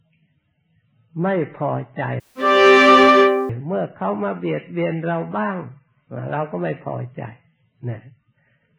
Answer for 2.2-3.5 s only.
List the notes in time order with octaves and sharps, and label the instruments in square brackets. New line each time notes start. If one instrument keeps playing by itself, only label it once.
[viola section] C4 G4 D5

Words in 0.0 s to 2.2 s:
ไม่พอใจ